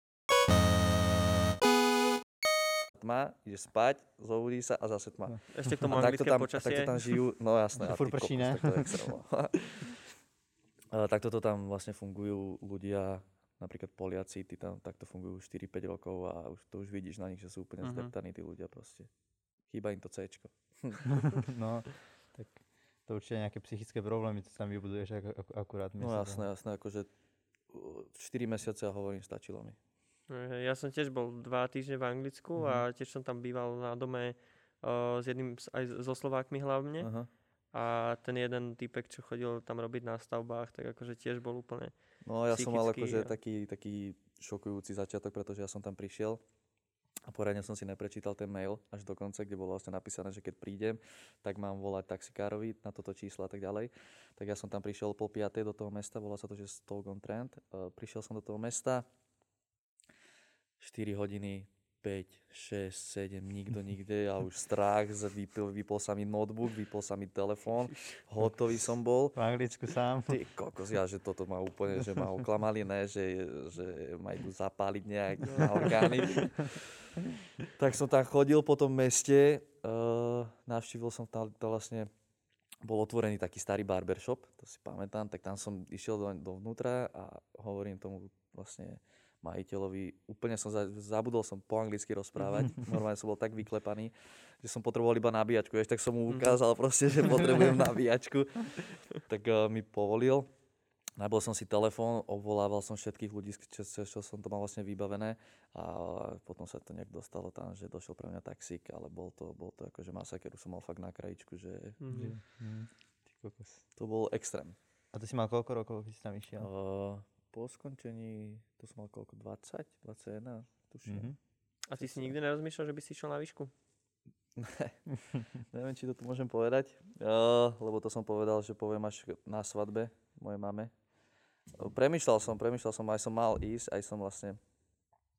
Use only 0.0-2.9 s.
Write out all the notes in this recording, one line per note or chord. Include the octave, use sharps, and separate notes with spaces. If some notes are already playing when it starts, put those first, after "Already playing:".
B4 C#5 C#6
F2 G#2 D#5
B3 G#4 B4
D#5 C#7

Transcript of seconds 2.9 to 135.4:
tma, ideš spať, zobudíš sa a zase tma. Ešte k tomu A takto tam, počasie. takto tam žijú, no jasné. A furt prší, ne? tak to je extrémno. Ale takto to tam vlastne fungujú ľudia, napríklad Poliaci, tí tam takto fungujú 4-5 rokov a už, to už vidíš na nich, že sú úplne Mhm. zdeptaní tí ľudia proste. Chýba im to C. No, tak to určite nejaké psychické problémy, to tam vybuduješ ak, ak, akurát. No jasné, jasné, akože uh, 4 mesiace a hovorím, stačilo mi. Ja som tiež bol dva týždne v Anglicku uh-huh. a mhm. tiež som tam býval na dome uh, s jedným, aj so Slovákmi hlavne. Uh-huh. A ten jeden typek, čo chodil tam robiť na stavbách, tak akože tiež bol úplne No ja som mal akože a... taký, taký šokujúci začiatok, pretože ja som tam prišiel a poriadne som si neprečítal ten mail až do konca, kde bolo vlastne napísané, že keď prídem, tak mám volať taxikárovi na toto číslo a tak ďalej. Tak ja som tam prišiel po 5. do toho mesta, volá sa to, že Stoke on Trent. Uh, prišiel som do toho mesta, 4 hodiny 5, 6, 7, nikto nikde a už strach, vypol, vypol sa mi notebook, vypol sa mi telefón, hotový som bol. V Anglicku sám. Ty kokos, ja, že toto ma úplne, že ma oklamali, ne, že, že ma idú zapáliť nejak na orgány. tak som tam chodil po tom meste, uh, navštívil som tam to vlastne, bol otvorený taký starý barbershop, to si pamätám, tak tam som išiel do, dovnútra a hovorím tomu vlastne majiteľovi. Úplne som za, zabudol som po anglicky rozprávať. Normálne som bol tak vyklepaný, že som potreboval iba nabíjačku. Vieš, tak som mu ukázal proste, že potrebujem nabíjačku. tak uh, mi povolil. Nabil som si telefón, obvolával som všetkých ľudí, čo, čo som to mal vlastne vybavené a potom sa to nejak dostalo tam, že došiel pre mňa taxík, ale bol to, bol to akože masaker, som mal fakt na krajičku, že mm-hmm. to bol extrém. A to si mal koľko rokov, keď si tam išiel? Uh, po skončení, to som mal koľko, 20, 21, tuším. Mm-hmm. A ty si nikdy nerozmýšľal, že by si išiel na výšku? Ne, neviem, či to tu môžem povedať, uh, lebo to som povedal, že poviem až na svadbe mojej mame. Uh, premýšľal som, premýšľal som, aj som mal ísť, aj som vlastne